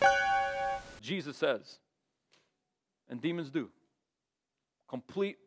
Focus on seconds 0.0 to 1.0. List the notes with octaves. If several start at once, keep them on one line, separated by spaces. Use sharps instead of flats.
C#5 G5 F#6